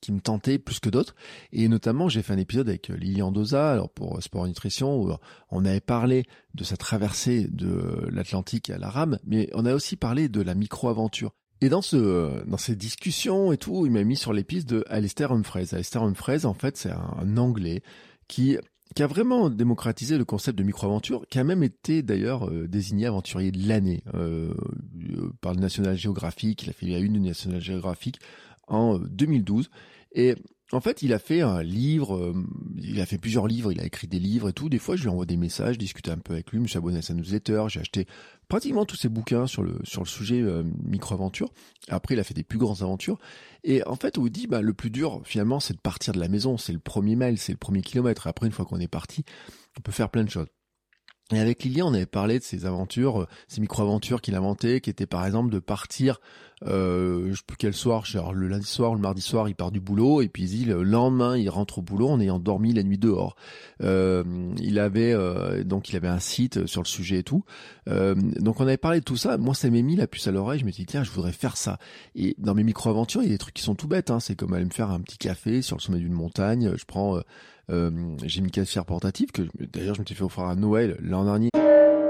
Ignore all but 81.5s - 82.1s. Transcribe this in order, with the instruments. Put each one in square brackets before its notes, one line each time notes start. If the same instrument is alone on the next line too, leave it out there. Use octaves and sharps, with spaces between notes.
[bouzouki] D3 G3 A#3 C#4 [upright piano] D#4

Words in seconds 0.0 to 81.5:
qui, me tentaient plus que d'autres. Et notamment, j'ai fait un épisode avec Lilian Doza, alors pour Sport Nutrition, où on avait parlé de sa traversée de l'Atlantique à la rame, mais on a aussi parlé de la micro-aventure. Et dans ce, dans ces discussions et tout, il m'a mis sur les pistes de Alistair Humphreys. Alistair Humphreys, en fait, c'est un Anglais qui qui a vraiment démocratisé le concept de micro-aventure, qui a même été d'ailleurs euh, désigné aventurier de l'année euh, euh, par le National Geographic. Il a fait la une du National Geographic en 2012. Et en fait, il a fait un livre, euh, il a fait plusieurs livres, il a écrit des livres et tout. Des fois, je lui envoie des messages, discute un peu avec lui, je me suis abonné à sa newsletter, j'ai acheté pratiquement tous ses bouquins sur le sur le sujet euh, micro-aventure. Après, il a fait des plus grandes aventures. Et en fait, on vous dit, bah, le plus dur, finalement, c'est de partir de la maison. C'est le premier mail, c'est le premier kilomètre. Après, une fois qu'on est parti, on peut faire plein de choses. Et avec Lilian, on avait parlé de ces aventures, euh, ces micro-aventures qu'il inventait, qui étaient par exemple de partir, euh, je sais plus quel soir, genre le lundi soir, le mardi soir, il part du boulot, et puis il le lendemain, il rentre au boulot en ayant dormi la nuit dehors. Euh, il avait euh, donc il avait un site sur le sujet et tout. Euh, donc on avait parlé de tout ça. Moi, ça m'est mis la puce à l'oreille. Je me suis dit tiens, je voudrais faire ça. Et dans mes micro-aventures, il y a des trucs qui sont tout bêtes. Hein. C'est comme aller me faire un petit café sur le sommet d'une montagne. Je prends euh, j'ai une cafetière portative que d'ailleurs je me suis fait offrir à Noël l'an dernier